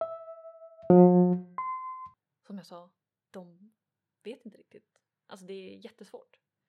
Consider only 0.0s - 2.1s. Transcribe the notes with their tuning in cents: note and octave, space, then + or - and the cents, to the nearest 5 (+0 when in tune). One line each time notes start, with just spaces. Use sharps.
E5 -10
F3 +45
C6 -25